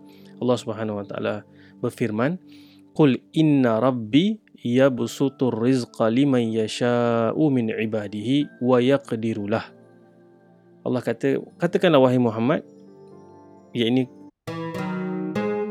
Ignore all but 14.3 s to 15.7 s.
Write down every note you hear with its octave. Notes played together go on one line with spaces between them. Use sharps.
E3
D#3 F#3
G#3 G#4 C5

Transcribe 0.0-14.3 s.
Allah Subhanahu wa taala berfirman Qul inna rabbi yabsutur rizqa liman yasha'u min ibadihi wa yaqdiru lah Allah kata katakanlah wahai Muhammad ini